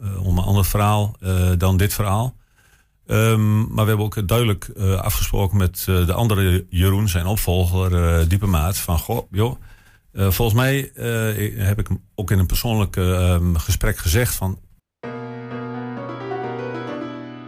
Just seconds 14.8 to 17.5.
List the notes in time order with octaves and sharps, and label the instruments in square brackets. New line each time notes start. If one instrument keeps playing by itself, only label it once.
[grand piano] B2 A#3
B2 A#3
B3
B2 C#4
E4
G4
F#4
B2 A#4
B4
E4
B2 D4
E4